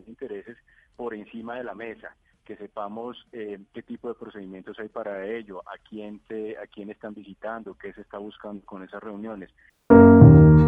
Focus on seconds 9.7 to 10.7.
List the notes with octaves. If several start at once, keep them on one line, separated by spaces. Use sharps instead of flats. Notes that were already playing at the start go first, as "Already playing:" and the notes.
F#2 A#3
D#2